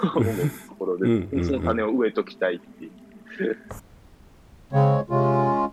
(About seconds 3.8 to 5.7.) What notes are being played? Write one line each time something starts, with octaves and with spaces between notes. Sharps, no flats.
C#3 G#3 C4 C#5
C3 G#3 C#4 F4